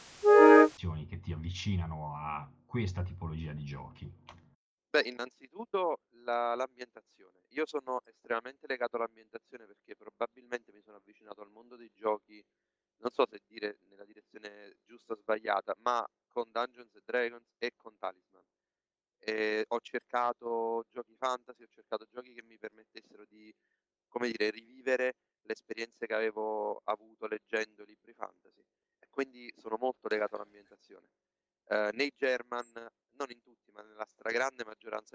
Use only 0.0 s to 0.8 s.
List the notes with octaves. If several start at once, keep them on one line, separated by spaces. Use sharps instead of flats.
D#4 G#4 A#4 D5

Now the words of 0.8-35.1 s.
che ti avvicinano a questa tipologia di giochi? Beh, innanzitutto la, l'ambientazione. Io sono estremamente legato all'ambientazione perché probabilmente mi sono avvicinato al mondo dei giochi, non so se dire nella direzione giusta o sbagliata, ma con Dungeons and Dragons e con Talisman. E ho cercato giochi fantasy, ho cercato giochi che mi permettessero di, come dire, rivivere le esperienze che avevo avuto leggendo libri fantasy. Quindi sono molto legato all'ambientazione. Eh, nei German, non in tutti, ma nella stragrande maggioranza